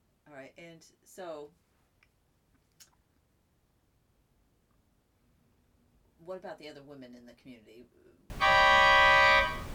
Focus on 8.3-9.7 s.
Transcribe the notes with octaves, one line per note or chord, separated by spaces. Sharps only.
C#5 D#5 G5 B5 C#6 D6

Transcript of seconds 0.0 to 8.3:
All right, and so what about the other women in the community?